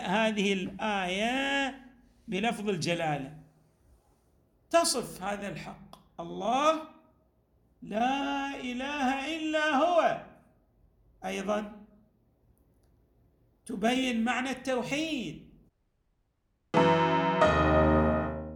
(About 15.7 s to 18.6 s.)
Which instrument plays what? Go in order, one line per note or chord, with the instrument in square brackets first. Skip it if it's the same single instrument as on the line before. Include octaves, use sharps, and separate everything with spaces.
[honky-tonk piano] F#2 E3
[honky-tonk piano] F1 D#5 [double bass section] D#2